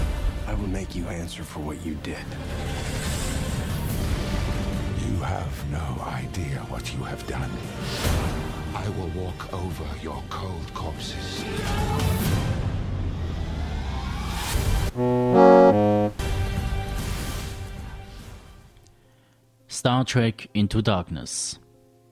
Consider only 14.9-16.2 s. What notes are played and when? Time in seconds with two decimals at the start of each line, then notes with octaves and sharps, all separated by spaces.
14.96 B2
15.32 F#3 A#3 C#4
15.69 G#2